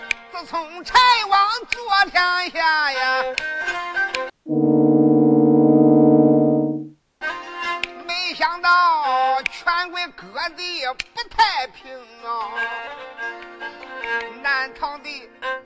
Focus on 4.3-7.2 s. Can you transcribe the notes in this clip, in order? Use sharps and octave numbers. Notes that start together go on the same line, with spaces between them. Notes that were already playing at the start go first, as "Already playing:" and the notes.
D3 A#3 B3 D#4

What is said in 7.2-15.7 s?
没想到全国各地不太平啊！南唐的